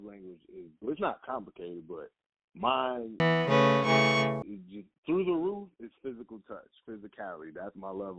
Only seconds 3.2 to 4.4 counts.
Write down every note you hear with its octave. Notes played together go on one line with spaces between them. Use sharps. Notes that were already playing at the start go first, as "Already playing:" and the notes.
Already playing: E3 B3
C#3 A3 C#4 B4
C#3 E3 A3 C#6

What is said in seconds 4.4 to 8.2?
is just through the roof. It's physical touch, physicality. That's my love